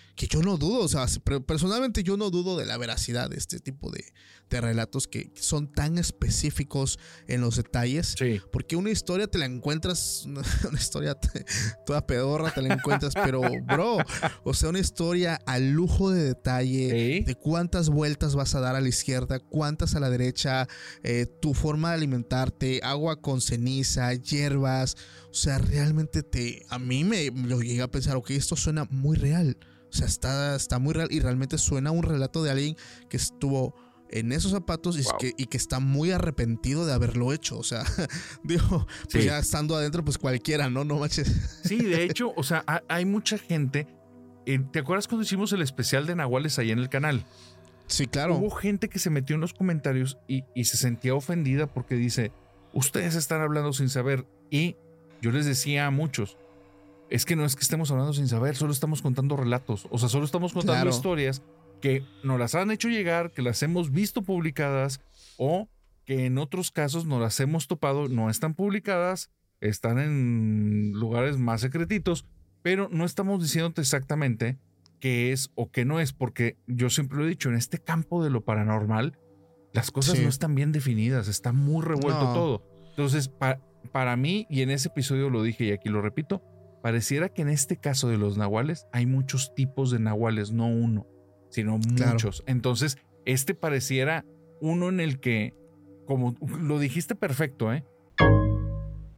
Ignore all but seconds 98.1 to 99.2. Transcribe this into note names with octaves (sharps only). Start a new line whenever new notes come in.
A1 G#2 D#3 C#5 C6 G#6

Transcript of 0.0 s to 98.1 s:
que yo no dudo, o sea, personalmente yo no dudo de la veracidad de este tipo de, de relatos que son tan específicos en los detalles. Sí. Porque una historia te la encuentras, una historia toda pedorra te la encuentras, pero bro, o sea, una historia al lujo de detalle, Sí. de cuántas vueltas vas a dar a la izquierda, cuántas a la derecha, eh, tu forma de alimentarte, agua con ceniza, hierbas, o sea, realmente te, a mí me lo llegué a pensar, ok, esto suena muy real. O sea, está, está muy real y realmente suena un relato de alguien que estuvo en esos zapatos y, Wow. que, y que está muy arrepentido de haberlo hecho. O sea, digo, pues Sí. ya estando adentro, pues cualquiera, ¿no? No manches. Sí, de hecho, o sea, ha- hay mucha gente. eh, ¿Te acuerdas cuando hicimos el especial de Nahuales ahí en el canal? Sí, claro. Hubo gente que se metió en los comentarios y, y se sentía ofendida porque dice, ustedes están hablando sin saber. Y yo les decía a muchos, es que no es que estemos hablando sin saber, solo estamos contando relatos. O sea, solo estamos contando Claro. historias que nos las han hecho llegar, que las hemos visto publicadas o que en otros casos no las hemos topado, no están publicadas, están en lugares más secretitos, pero no estamos diciéndote exactamente qué es o qué no es, porque yo siempre lo he dicho, en este campo de lo paranormal, las cosas Sí. no están bien definidas, está muy revuelto No. todo. Entonces, pa- para mí, y en ese episodio lo dije y aquí lo repito, pareciera que en este caso de los nahuales hay muchos tipos de nahuales, no uno, sino Claro. muchos. Entonces, este pareciera uno en el que, como lo dijiste perfecto, ¿eh?